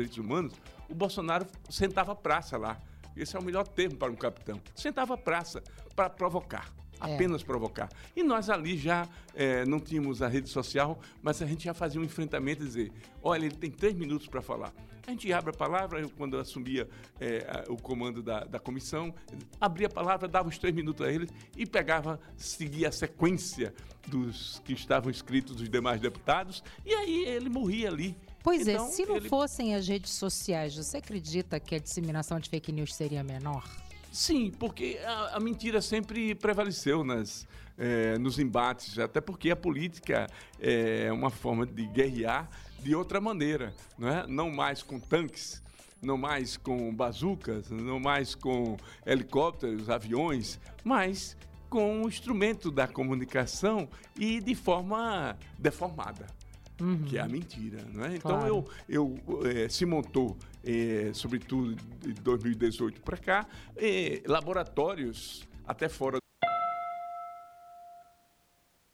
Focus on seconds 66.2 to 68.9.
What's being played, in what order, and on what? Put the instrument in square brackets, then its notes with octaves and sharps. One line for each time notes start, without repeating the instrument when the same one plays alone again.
[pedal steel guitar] F5 E6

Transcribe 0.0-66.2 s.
Direitos Humanos. O Bolsonaro sentava praça lá. Esse é o melhor termo para um capitão. Sentava praça para provocar apenas é. provocar. E nós ali já é, não tínhamos a rede social, mas a gente já fazia um enfrentamento e dizer: olha, ele tem três minutos para falar. A gente abre a palavra, eu, quando eu assumia é, o comando da, da comissão, abria a palavra, dava os três minutos a ele e pegava, seguia a sequência dos que estavam escritos dos demais deputados, e aí ele morria ali. Pois é, então, é, se não ele... fossem as redes sociais, você acredita que a disseminação de fake news seria menor? Sim, porque a, a mentira sempre prevaleceu nas, é, nos embates, até porque a política é uma forma de guerrear de outra maneira, não, é? não mais com tanques, não mais com bazucas, não mais com helicópteros, aviões, mas com o instrumento da comunicação e de forma deformada uhum. que é a mentira. Né? Então claro. eu, eu é, se montou, é, sobretudo de 2018 para cá, é, laboratórios até fora